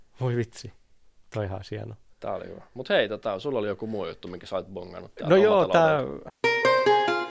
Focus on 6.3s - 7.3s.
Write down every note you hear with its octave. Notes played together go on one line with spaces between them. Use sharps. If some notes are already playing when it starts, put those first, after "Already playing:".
A#4
C5
G#4
F4